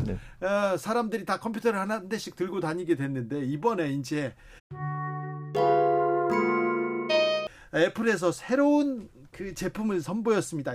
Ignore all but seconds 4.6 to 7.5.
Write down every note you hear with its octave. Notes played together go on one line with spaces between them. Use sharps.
D3 F#4
F4 G4 G#4 B4 F5 B5
G#3 A#3 F#4 A4 B5 C#7
D#5